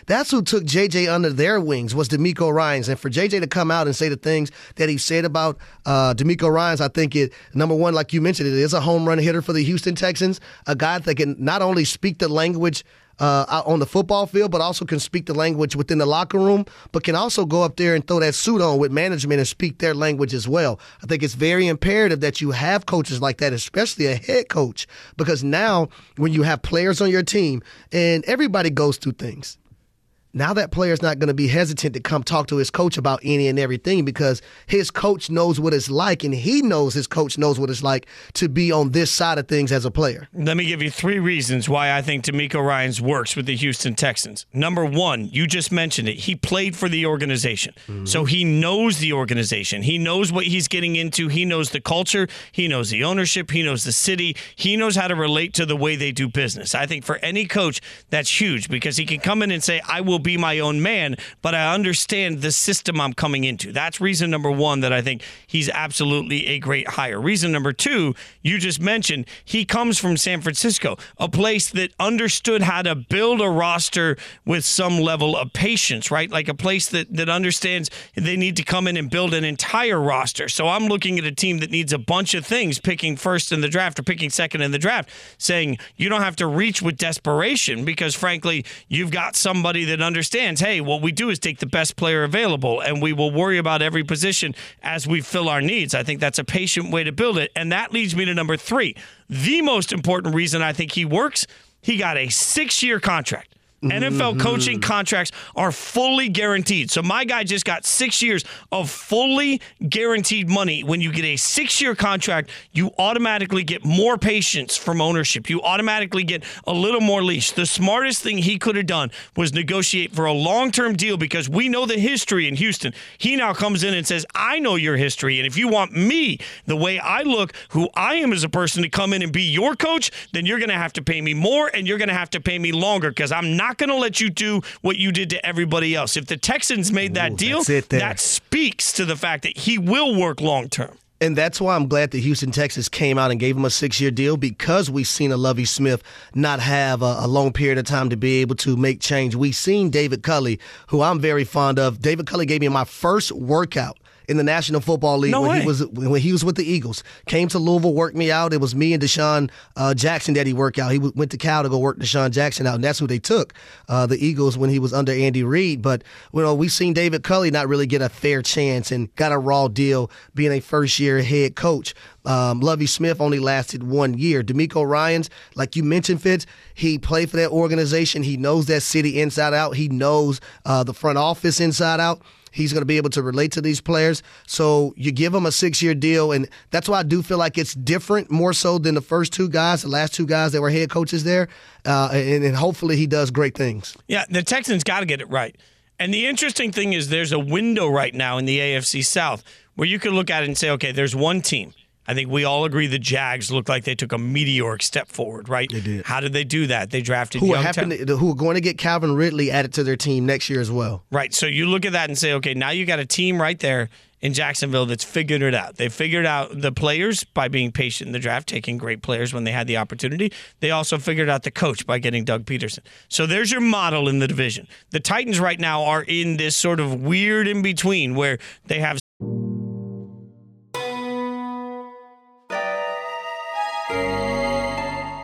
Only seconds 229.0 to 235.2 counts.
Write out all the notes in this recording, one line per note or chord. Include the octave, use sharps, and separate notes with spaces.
G2 A#2 G3
B3
B4 D5 E5 G5 A#5 D#6
G#5
G1 C#4 A#4 C7
A5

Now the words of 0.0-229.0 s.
That's who took JJ under their wings was DeMeco Ryan's, and for JJ to come out and say the things that he said about uh, DeMeco Ryan's, I think it number one, like you mentioned, it is a home run hitter for the Houston Texans. A guy that can not only speak the language uh, on the football field, but also can speak the language within the locker room, but can also go up there and throw that suit on with management and speak their language as well. I think it's very imperative that you have coaches like that, especially a head coach, because now when you have players on your team and everybody goes through things. Now that player's not going to be hesitant to come talk to his coach about any and everything because his coach knows what it's like and he knows his coach knows what it's like to be on this side of things as a player. Let me give you three reasons why I think DeMeco Ryans works with the Houston Texans. Number one, you just mentioned it. He played for the organization. Mm-hmm. So he knows the organization. He knows what he's getting into. He knows the culture. He knows the ownership. He knows the city. He knows how to relate to the way they do business. I think for any coach, that's huge because he can come in and say, I will be my own man, but I understand the system I'm coming into. That's reason number one that I think he's absolutely a great hire. Reason number two, you just mentioned, he comes from San Francisco, a place that understood how to build a roster with some level of patience, right? Like a place that, that understands they need to come in and build an entire roster. So I'm looking at a team that needs a bunch of things, picking first in the draft or picking second in the draft, saying you don't have to reach with desperation because, frankly, you've got somebody that understands hey, what we do is take the best player available and we will worry about every position as we fill our needs. I think that's a patient way to build it. And that leads me to number three. The most important reason I think he works, he got a six year contract. NFL mm-hmm. coaching contracts are fully guaranteed. So my guy just got six years of fully guaranteed money. When you get a six year contract, you automatically get more patience from ownership. You automatically get a little more leash. The smartest thing he could have done was negotiate for a long term deal because we know the history in Houston. He now comes in and says, I know your history. And if you want me, the way I look, who I am as a person to come in and be your coach, then you're going to have to pay me more and you're going to have to pay me longer because I'm not going to let you do what you did to everybody else. If the Texans made that Ooh, deal, that's it there. that speaks to the fact that he will work long term. And that's why I'm glad that Houston, Texas came out and gave him a six year deal because we've seen a Lovie Smith not have a, a long period of time to be able to make change. We've seen David Culley, who I'm very fond of. David Culley gave me my first workout in the National Football League No when way. he was when he was with the Eagles. Came to Louisville, worked me out. It was me and DeSean uh, Jackson that he worked out. He w- went to Cal to go work DeSean Jackson out, and that's who they took, uh, the Eagles, when he was under Andy Reid. But you know, we've seen David Culley not really get a fair chance and got a raw deal being a first year head coach. Um, Lovie Smith only lasted one year. DeMeco Ryans, like you mentioned, Fitz, he played for that organization. He knows that city inside out. He knows uh, the front office inside out. He's going to be able to relate to these players. So you give him a six year deal. And that's why I do feel like it's different more so than the first two guys, the last two guys that were head coaches there. Uh, and, and hopefully he does great things. Yeah, the Texans got to get it right. And the interesting thing is there's a window right now in the AFC South where you could look at it and say, okay, there's one team. I think we all agree the Jags look like they took a meteoric step forward, right? They did. How did they do that? They drafted Who young to, who are going to get Calvin Ridley added to their team next year as well. Right. So you look at that and say, okay, now you got a team right there in Jacksonville that's figured it out. They figured out the players by being patient in the draft, taking great players when they had the opportunity. They also figured out the coach by getting Doug Pederson. So there's your model in the division. The Titans right now are in this sort of weird in between where they have